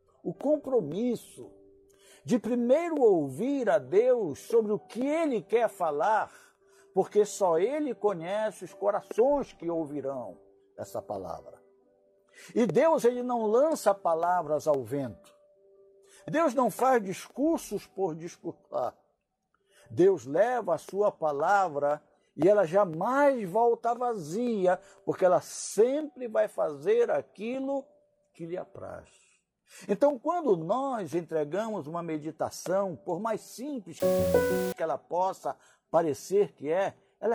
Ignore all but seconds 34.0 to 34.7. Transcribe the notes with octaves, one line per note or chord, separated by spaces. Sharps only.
F#3 C#5
F2
C#4 B4
F#3